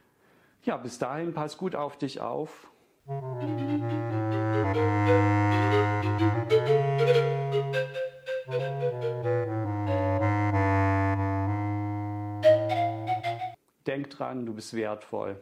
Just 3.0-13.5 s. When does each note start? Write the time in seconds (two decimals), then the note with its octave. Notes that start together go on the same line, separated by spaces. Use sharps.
3.08 C#3
3.21 C3
3.34 B2
3.41 D4
3.46 A#2 D#4
3.57 C#4
3.68 D4
3.78 A#2
3.89 D#4
4.10 A2 F#4
4.32 G4
4.53 G#4
4.64 G2
4.74 G#2 A#4
5.06 B4
5.52 F#4
5.61 G4
5.70 G#4
6.02 G#2 F#4
6.19 G#2 E4
6.34 A#2
6.45 A#2
6.50 B2 A4
6.66 C#3 A4
6.99 A#4
7.06 B4
7.13 A#4
7.52 G#4
7.73 C5
7.94 C5
8.27 C5
8.47 C3 B4
8.59 C#3 C5
8.80 B4
8.91 B2
9.02 A#4
9.23 A#2 B4
9.45 A2
9.65 G#2
9.87 G2 C#5
10.19 G#2
10.51 G2
11.16 G2
11.47 G#2
12.43 A2 D#5
12.70 F#5
12.75 F5
13.07 A#2 F#5
13.15 A2
13.22 A#2 F5
13.39 F#5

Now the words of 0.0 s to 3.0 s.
Ja, bis dahin pass gut auf dich auf.